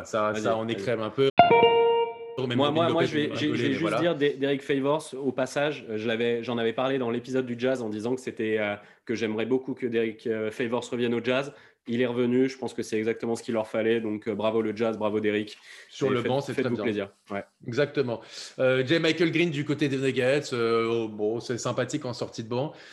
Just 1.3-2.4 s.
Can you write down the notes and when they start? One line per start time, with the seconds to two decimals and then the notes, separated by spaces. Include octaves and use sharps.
1.39 F5
1.51 A#4
1.63 A#4